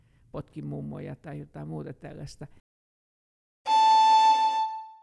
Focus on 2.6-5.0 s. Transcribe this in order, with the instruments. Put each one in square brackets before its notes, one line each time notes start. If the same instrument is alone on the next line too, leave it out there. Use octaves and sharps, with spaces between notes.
[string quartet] A5